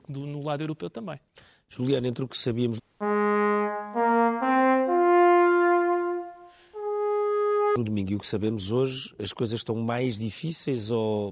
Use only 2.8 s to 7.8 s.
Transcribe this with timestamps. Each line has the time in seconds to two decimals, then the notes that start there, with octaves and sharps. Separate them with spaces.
3.01 G#3
3.95 A#3
4.42 C4
4.88 F4
6.76 G#4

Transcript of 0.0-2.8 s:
que do, no lado europeu também. Juliana, entre o que sabíamos